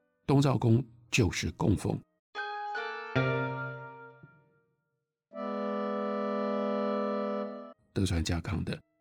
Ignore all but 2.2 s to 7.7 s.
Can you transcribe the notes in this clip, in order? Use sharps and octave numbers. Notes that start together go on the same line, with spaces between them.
G#4 G#5 G6
A#3 A4 F#6
C3 A#4 D5 F5
G#3 B3 D5 E5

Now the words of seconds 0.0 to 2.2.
东照宫就是供奉